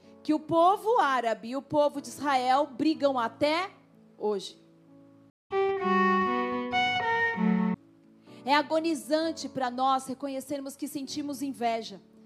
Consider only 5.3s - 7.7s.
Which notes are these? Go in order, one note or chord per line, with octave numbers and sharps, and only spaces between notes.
G4
G3 F#4
B3
F#5
A#4
F#3 A3